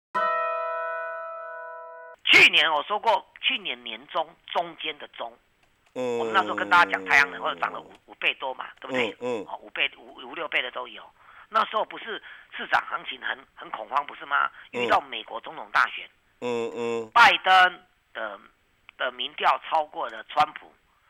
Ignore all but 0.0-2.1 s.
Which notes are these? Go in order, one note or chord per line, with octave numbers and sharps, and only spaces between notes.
B4 D#5 E5